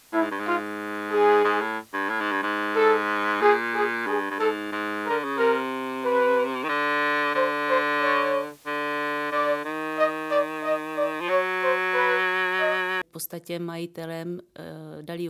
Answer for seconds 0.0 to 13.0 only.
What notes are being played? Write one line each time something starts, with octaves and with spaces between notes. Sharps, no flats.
A2 E4
G#2
G2
G#2
F4
G#4
G#2
A2
G2
A2
G#2
G2
G#2
A4
A#2 G#4
G#4
G2 G#4
G2
G#2 A4
G#2
D3 A#4
C#3
C3 A#4
B4
D#3
D3
D3 C5
C5
C#5
D3
D3 D5
D#3
D#5
D5
D#5
D5
F3
F#3 C#5
C5
B4
D#5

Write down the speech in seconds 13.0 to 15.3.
podstatě majitelem eh, Dalí